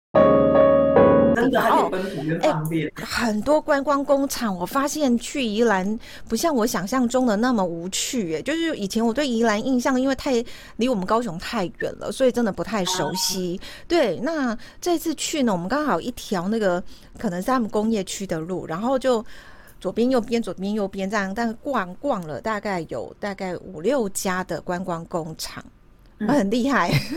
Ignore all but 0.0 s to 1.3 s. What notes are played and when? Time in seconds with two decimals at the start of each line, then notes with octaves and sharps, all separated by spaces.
0.14 D#2 C#3 F3 G#3 C#5 D#5
0.55 C#5 D#5
0.96 D#2 C#3 F3 G#3 B4 C#5